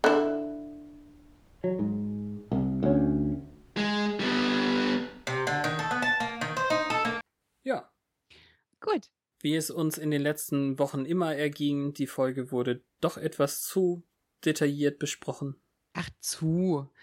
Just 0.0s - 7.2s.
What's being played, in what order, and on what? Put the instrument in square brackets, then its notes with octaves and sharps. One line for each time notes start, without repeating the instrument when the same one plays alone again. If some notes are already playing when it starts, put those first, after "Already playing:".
[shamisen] D3 E4
[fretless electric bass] F#3
G#2
C2
D2 C#4
[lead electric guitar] G#3
G3 B3
[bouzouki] C3
D3
D#3
A4
B3
A5
A#3
D#3
C5
D#4
A4
A#3